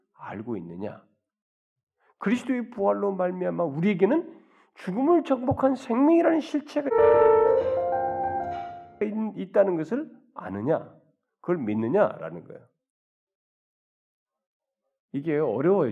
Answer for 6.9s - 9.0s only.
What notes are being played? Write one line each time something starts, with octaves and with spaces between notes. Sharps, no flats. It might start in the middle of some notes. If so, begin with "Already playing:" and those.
Already playing: A4 A#4
D5
A4
A#4
C5
C5
F5
G5
G5
G5
F5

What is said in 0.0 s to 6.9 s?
알고 있느냐? 그리스도의 부활로 말미암아 우리에게는 죽음을 정복한 생명이라는 실체가